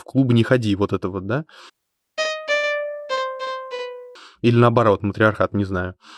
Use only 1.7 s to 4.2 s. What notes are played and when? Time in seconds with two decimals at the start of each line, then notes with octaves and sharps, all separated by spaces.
2.18 D#5
2.48 D5
3.10 C5
3.40 C5
3.71 B4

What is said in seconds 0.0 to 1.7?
в клубы не ходи, вот это вот, да,